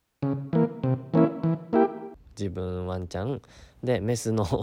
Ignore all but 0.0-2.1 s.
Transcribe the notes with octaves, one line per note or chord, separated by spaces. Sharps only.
C#3
E3 A#3
C3
E3 A#3 C#4 E4
E3
A#3 E4 G4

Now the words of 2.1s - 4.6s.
自分ワンちゃん。でメスの